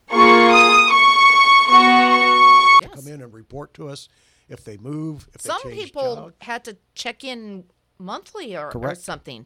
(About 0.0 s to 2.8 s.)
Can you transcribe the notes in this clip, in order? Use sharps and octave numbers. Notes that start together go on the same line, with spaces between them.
A#3 F4 G#4 C#6
D#6
C#6
B3 F#4 C#6
C#6